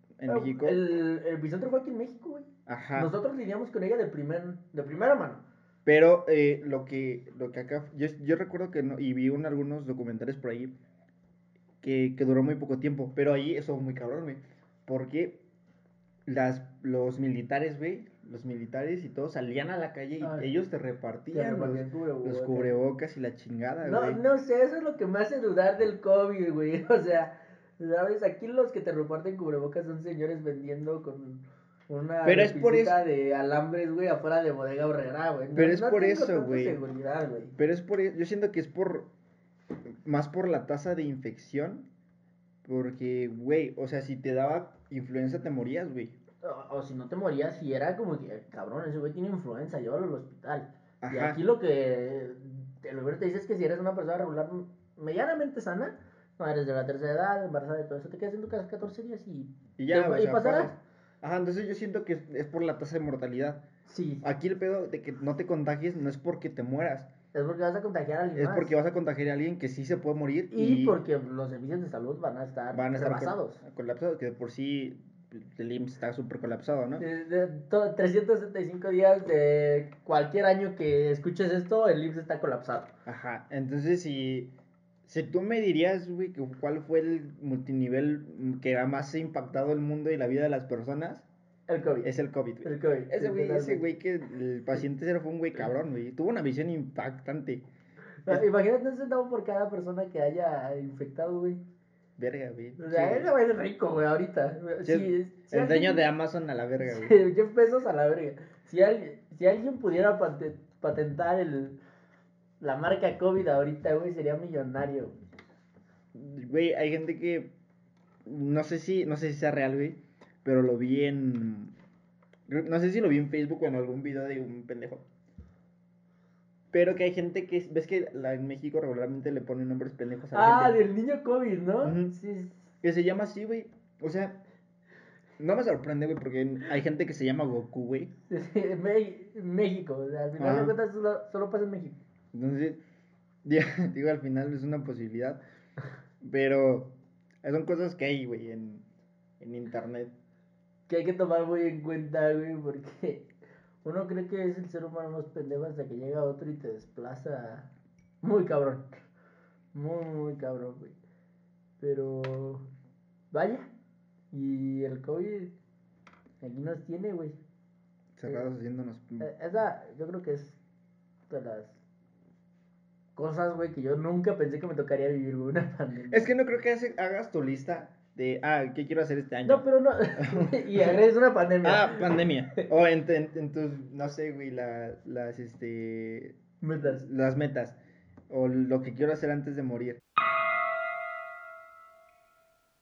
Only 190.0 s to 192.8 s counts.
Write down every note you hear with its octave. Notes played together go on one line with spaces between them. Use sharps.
E5 F5 C#6 D#6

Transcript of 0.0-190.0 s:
en Ah, México. El, el epicentro fue aquí en México, güey. Ajá. Nosotros lidiamos con ella de, primer, de primera mano. Pero eh, lo que lo que acá yo, yo recuerdo que no y vi un, algunos documentales por ahí que, que duró muy poco tiempo, pero ahí eso muy cabrón, güey, porque las los militares, güey, los militares y todos salían a la calle y Ah, ellos te Te repartían los, cubrebocas. los cubrebocas y la chingada, No, güey. no sé, eso es lo que me hace dudar del COVID, güey. O sea, ¿sabes? Aquí los que te reparten cubrebocas son señores vendiendo con una Pero es por repisita de alambres, güey, afuera de bodega horrera, güey. No- Pero es no por tengo eso, güey. seguridad, güey. Pero es por, e, yo siento que es por, más por la tasa de infección, porque, güey, o sea, si te daba influenza te morías, güey. O, o si no te morías, si era como que, cabrón, ese güey tiene influenza, llévalo al hospital. Y Ajá. aquí lo que el gobierno te dice es que si eres una persona regular, medianamente sana, no eres de la tercera edad, embarazada y todo eso, te quedas en tu casa 14 días y... Y ya, te- o y pasarás. pasas. Ajá, entonces yo siento que es, por la tasa de mortalidad. Sí, Aquí el pedo de que no te contagies no es porque te mueras, es porque vas a contagiar a alguien es más. porque vas a contagiar a alguien que sí se puede morir Y, y, porque los servicios de salud van a estar, van a estar col- rebasados. colapsados, que de por sí el IMSS está súper colapsado, ¿no? De- de to- 365 días de cualquier año que escuches esto, el IMSS está colapsado. Ajá, entonces si, si tú me dirías, güey, que cuál fue el multinivel que ha más impactado el mundo y la vida de las personas, El COVID. es el COVID, güey. el COVID. Ese güey, ese güey que el paciente cero fue un güey cabrón, güey. Tuvo una visión impactante. Ah, Imagínate un centavo por cada persona que haya infectado, güey. Verga, güey. O sea, ese güey es rico, güey, ahorita. Sí, Si- si el alguien- dueño de Amazon a la verga, güey. Jeff Bezos a la verga. Si alguien, si alguien pudiera pate- patentar el, la marca COVID ahorita, güey, sería millonario. Güey, hay gente que no sé si no sé si sea real, güey, pero lo vi en no sé si lo vi en Facebook o en algún video de un pendejo. Pero que hay gente que ves que la, en México regularmente le ponen nombres pendejos a la Ah, gente. del niño COVID, ¿no? Ujú. Sí, sí. Que se llama así, güey. O sea, no me sorprende, güey, porque hay gente que se llama Goku, güey. Sí, sí, Me- México, o sea, al final Ajá. de cuentas solo, solo pasa en México. Entonces, ya, digo, al final es una posibilidad. Pero son cosas que hay, güey, en, en internet. Que hay que tomar muy en cuenta, güey, porque uno cree que es el ser humano más pendejo hasta que llega otro y te desplaza muy cabrón. Muy, muy cabrón, güey. Pero, vaya. Y el COVID aquí nos tiene, güey. Cerrados haciéndonos. Eh, Esa, yo creo que es de las cosas, güey, que yo nunca pensé que me tocaría vivir, güey, una pandemia. Es que no creo que hagas tu lista de, ah, ¿qué quiero hacer este año? No, pero no. y es una pandemia. Ah, pandemia. O en, en- en tus, no sé, güey, la- las, este, Metas. las metas. O lo que quiero hacer antes de morir.